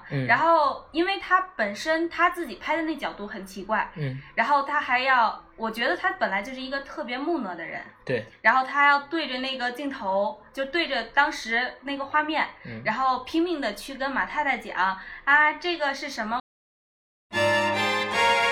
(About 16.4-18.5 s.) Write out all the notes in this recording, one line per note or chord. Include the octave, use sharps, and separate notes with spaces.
G#2 F4 D5 A5 A#5 E6
G#4 C5 G5 A5 C6
A#4 C#5 F5 G#5 A#5 C#6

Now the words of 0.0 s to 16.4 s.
嗯然后，因为他本身他自己拍的那角度很奇怪，嗯，然后他还要，我觉得他本来就是一个特别木讷的人，对，然后他要对着那个镜头，就对着当时那个画面，嗯然后拼命的去跟马太太讲啊，这个是什么？